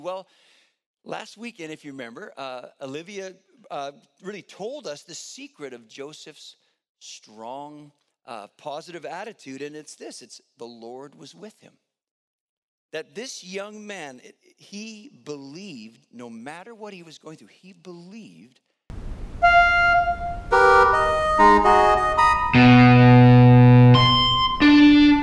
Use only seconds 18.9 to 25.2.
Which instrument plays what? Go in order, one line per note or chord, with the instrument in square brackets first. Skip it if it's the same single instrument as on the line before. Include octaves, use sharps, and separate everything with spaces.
[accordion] F5
[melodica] G4 A#4 B4
D#5
G#3 D#4 A#5
F#4 G#4 D#5
D#5
A#5 B5 D#6
[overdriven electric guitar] B2
C6
D4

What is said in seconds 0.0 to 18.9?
Well, last weekend, if you remember, uh, Olivia uh, really told us the secret of Joseph's strong, uh, positive attitude, and it's this it's the Lord was with him. That this young man, he believed, no matter what he was going through, he believed